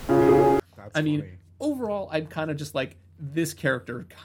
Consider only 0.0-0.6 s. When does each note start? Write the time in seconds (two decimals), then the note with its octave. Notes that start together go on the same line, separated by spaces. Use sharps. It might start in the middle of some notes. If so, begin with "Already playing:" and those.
0.09 C#3 F4
0.29 C#3 G#4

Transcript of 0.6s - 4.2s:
That's I mean, funny. Overall, I'm kind of just like this character